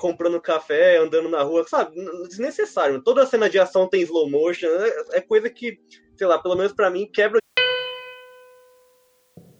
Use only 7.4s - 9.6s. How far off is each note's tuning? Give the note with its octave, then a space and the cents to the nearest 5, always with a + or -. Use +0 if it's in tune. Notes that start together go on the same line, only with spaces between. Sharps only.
B4 +30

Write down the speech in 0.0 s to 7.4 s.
comprando café, andando na rua, sabe? Desnecessário. Toda cena de ação tem slow motion. É, é coisa que, sei lá, pelo menos pra mim, quebra